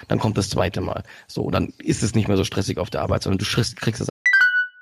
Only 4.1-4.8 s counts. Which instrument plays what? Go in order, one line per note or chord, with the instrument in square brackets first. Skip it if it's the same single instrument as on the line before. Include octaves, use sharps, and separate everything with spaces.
[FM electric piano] B6
G6
F#6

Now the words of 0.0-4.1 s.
Dann kommt das zweite Mal. So, dann ist es nicht mehr so stressig auf der Arbeit, sondern du kriegst es